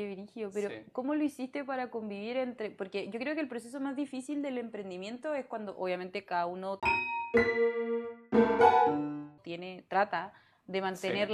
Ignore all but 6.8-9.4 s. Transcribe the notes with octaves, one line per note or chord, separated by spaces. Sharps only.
A#5 D#7
A#3 B6
C#2 A3 A#3
A#4 B4 F#5 G#5 A5
D3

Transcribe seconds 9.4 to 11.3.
tiene, trata de mantener Sí.